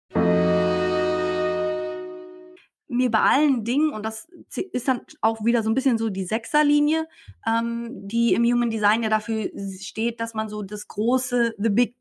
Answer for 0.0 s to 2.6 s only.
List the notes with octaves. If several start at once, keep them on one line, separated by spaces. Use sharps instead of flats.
F2 A3 D#4 F#4 D#5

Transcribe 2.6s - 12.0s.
mir bei allen Dingen, und das ist dann auch wieder so ein bisschen so die Sechserlinie, ähm, die im Human Design ja dafür steht, dass man so das große, the big